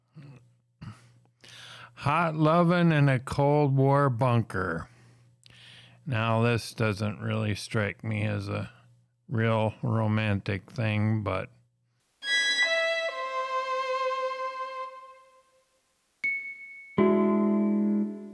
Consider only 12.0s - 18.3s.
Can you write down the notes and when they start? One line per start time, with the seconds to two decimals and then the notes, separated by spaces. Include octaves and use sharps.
12.25 G#6 B6
12.65 E5
13.14 C5
16.24 C#7
16.98 G#3 D4 E4 F#4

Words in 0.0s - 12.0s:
Hot loving in a Cold War bunker. Now, this doesn't really strike me as a real romantic thing, but